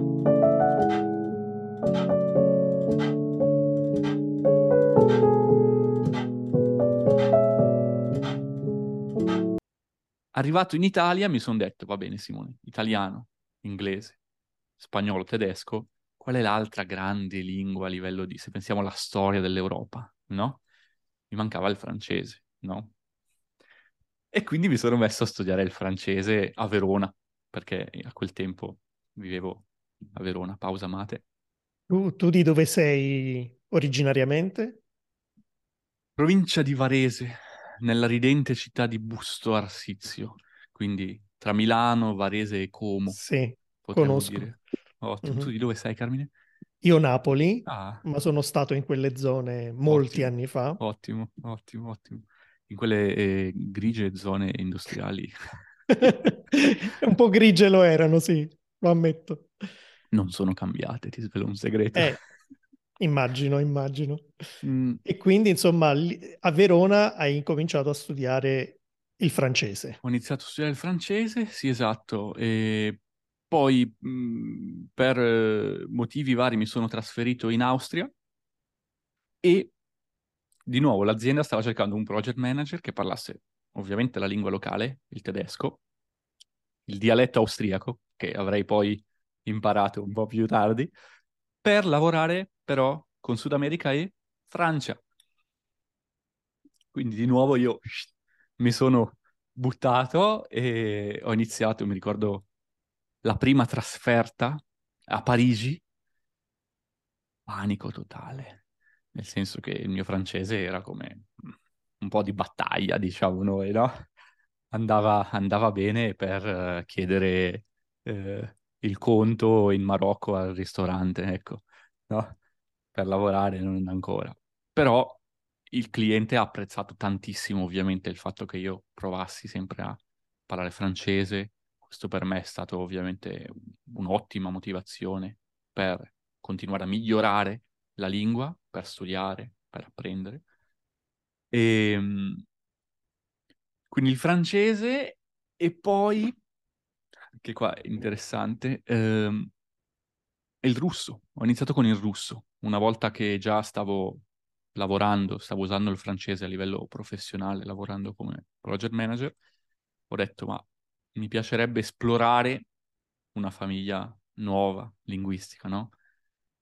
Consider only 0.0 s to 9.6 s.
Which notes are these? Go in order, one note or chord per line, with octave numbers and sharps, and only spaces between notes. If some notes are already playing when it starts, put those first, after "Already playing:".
Already playing: C#3 E3 A3
C#3 E3 A3 D5
E5
F#5
A2 G#3 F#5
A2 G#3
C#3 F#3 A3 D5
D5
C#3 F#3 A3 C#5
D3 A3
D3 A3 C#5
D3 G#3
D3 G#3 C#5
B4
B2 G#3 A4
G#4
B2 G#3 A4
B2 G#3
B2 B4
G#3
D5
B2 G#3 C#5
E5
B2 G#3 D5
C#3 G#3
C#3 G#3
A2 F#3 A3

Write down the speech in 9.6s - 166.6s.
Arrivato in Italia mi sono detto, va bene Simone, italiano, inglese, spagnolo, tedesco, qual è l'altra grande lingua a livello di, se pensiamo alla storia dell'Europa, no? Mi mancava il francese, no? E quindi mi sono messo a studiare il francese a Verona, perché a quel tempo vivevo a Verona, pausa mate. Tu, tu di dove sei originariamente? Provincia di Varese, nella ridente città di Busto Arsizio, quindi tra Milano, Varese e Como. Sì, conosco. Dire. Ottimo. Mm-hmm. Tu di dove sei, Carmine? Io Napoli, ah. ma sono stato in quelle zone molti ottimo, anni fa. Ottimo, ottimo, ottimo. In quelle eh, grigie zone industriali. un po' grigie lo erano, sì, lo ammetto. Non sono cambiate, ti svelo un segreto. Eh, immagino, immagino. Mm. E quindi, insomma, a Verona hai incominciato a studiare il francese. Ho iniziato a studiare il francese, sì, esatto. E poi mh, per eh, motivi vari mi sono trasferito in Austria e di nuovo l'azienda stava cercando un project manager che parlasse ovviamente la lingua locale, il tedesco, il dialetto austriaco, che avrei poi imparato un po' più tardi, per lavorare però con Sud America e Francia. Quindi di nuovo io mi sono buttato e ho iniziato, mi ricordo la prima trasferta a Parigi, panico totale, nel senso che il mio francese era come un po' di battaglia, diciamo noi, no? Andava, andava bene per uh, chiedere uh, il conto in Marocco al ristorante, ecco, no? Per lavorare non ancora. Però il cliente ha apprezzato tantissimo ovviamente il fatto che io provassi sempre a parlare francese. Questo per me è stato ovviamente un'ottima motivazione per continuare a migliorare la lingua, per studiare, per apprendere. E, ehm, quindi il francese e poi, che qua è interessante, ehm, il russo. Ho iniziato con il russo, una volta che già stavo lavorando, stavo usando il francese a livello professionale, lavorando come project manager, ho detto ma mi piacerebbe esplorare una famiglia nuova, linguistica, no?